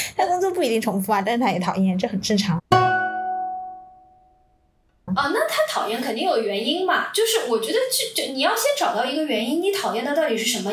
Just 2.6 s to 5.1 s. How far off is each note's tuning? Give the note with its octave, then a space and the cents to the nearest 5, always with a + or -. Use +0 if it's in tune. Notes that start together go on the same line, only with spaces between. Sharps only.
F#4 +5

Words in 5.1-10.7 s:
啊，那他讨厌肯定有原因嘛，就是我觉得就就你要先找到一个原因，你讨厌的到底是什么？